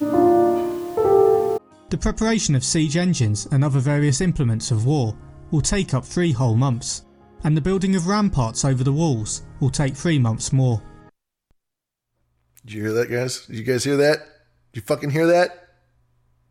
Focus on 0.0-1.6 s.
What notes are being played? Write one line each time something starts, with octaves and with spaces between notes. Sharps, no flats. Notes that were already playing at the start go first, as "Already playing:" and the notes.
Already playing: D4 D#4
F4
A4
G4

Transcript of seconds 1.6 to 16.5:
The preparation of siege engines and other various implements of war will take up three whole months, and the building of ramparts over the walls will take three months more. Did you hear that, guys? Did you guys hear that? Did you fucking hear that?